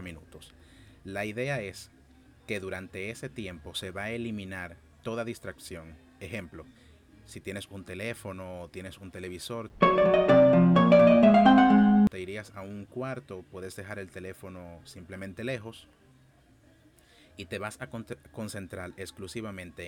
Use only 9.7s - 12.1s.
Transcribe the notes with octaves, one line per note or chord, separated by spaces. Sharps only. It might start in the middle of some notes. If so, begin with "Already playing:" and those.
F#3 C#5
D5
F#3
D#5
C3 D5
F3
A#2 C#5
D5
A#2
D#5
G#3 E5
F5
C4 G5
F#5
G#3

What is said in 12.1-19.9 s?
te irías a un cuarto, puedes dejar el teléfono simplemente lejos y te vas a concentrar exclusivamente